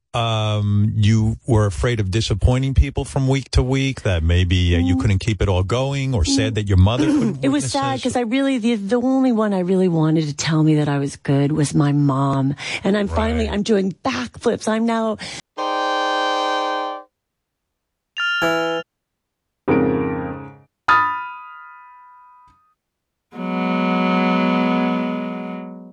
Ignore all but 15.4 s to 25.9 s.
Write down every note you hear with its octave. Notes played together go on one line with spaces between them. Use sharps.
D#4 G#4 C5 D5 G5
F6 A6 F7
E3
F2 G#2 C#3 C4 A#4 D7
B5 D#6 F6 A6
F#3 G#3 B3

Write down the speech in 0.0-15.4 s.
um, you were afraid of disappointing people from week to week. That maybe uh, you couldn't keep it all going, or sad that your mother couldn't. It was sad because I really the the only one I really wanted to tell me that I was good was my mom, and I'm finally I'm doing backflips. I'm now